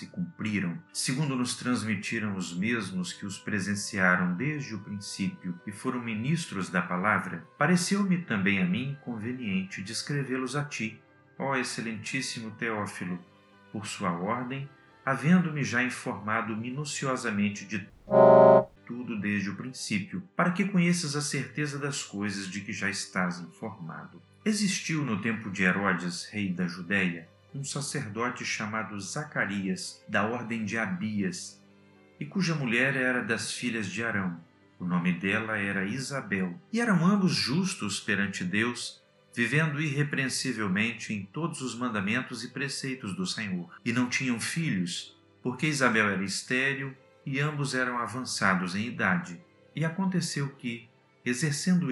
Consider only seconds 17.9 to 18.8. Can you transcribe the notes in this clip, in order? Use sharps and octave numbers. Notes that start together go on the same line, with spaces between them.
C3 F#3 G#3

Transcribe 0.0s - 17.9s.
se cumpriram, segundo nos transmitiram os mesmos que os presenciaram desde o princípio e foram ministros da palavra, pareceu-me também a mim conveniente descrevê-los a ti, ó excelentíssimo Teófilo, por sua ordem, havendo-me já informado minuciosamente de